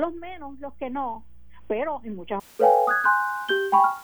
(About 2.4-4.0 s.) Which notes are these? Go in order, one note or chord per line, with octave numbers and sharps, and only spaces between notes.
A4 B4 C#5 F5 G5 G#5
D#6 F#6 G#6
G#5 C6 F#6 G6
G4 G6 G7
G5 G#5 B5 C#6
F6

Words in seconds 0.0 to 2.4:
los menos los que no, pero en muchas